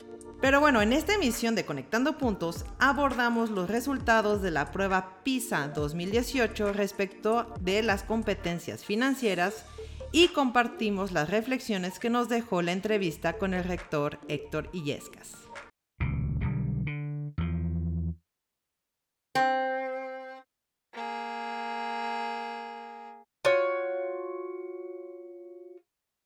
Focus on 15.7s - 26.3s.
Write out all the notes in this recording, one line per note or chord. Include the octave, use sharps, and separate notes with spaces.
D#1 C#2 B2
B1 D3 G3
D3
E2 F3
C4
A#3 G#4
F4 F#4 C#5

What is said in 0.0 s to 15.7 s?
Pero bueno, en esta emisión de Conectando Puntos abordamos los resultados de la prueba PISA 2018 respecto de las competencias financieras y compartimos las reflexiones que nos dejó la entrevista con el rector Héctor Illescas.